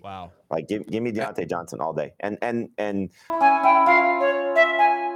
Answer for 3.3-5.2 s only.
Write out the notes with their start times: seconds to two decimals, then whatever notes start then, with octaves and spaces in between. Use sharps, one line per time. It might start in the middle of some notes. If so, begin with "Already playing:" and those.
Already playing: E4
3.41 C#4 G#5
3.63 E4 G5
3.86 F4 F5
4.20 C#5
4.55 E5
4.78 G#5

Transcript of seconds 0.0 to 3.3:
Wow. Like, give, give me Diontae Johnson all day. And and and